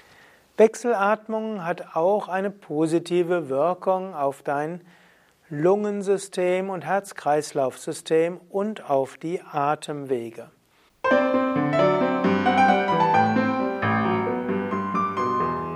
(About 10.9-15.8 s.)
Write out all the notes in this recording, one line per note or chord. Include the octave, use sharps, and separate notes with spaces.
C5
C4 D5
C4
D3
E5
F#3 D5
C4
G2
C4 F#5
G5
G3 F#5
E3 B5
A5
A2 G5
C4
G3
A1
F#3
B3
G2
G2 C6
G2 D6
B2 C6
E2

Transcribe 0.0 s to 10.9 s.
Wechselatmung hat auch eine positive Wirkung auf dein Lungensystem und Herz-Kreislauf-System und auf die Atemwege.